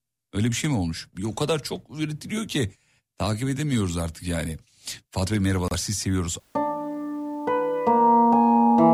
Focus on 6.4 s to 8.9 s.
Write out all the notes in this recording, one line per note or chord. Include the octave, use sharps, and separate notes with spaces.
D4
B4
A#3
G#5
E3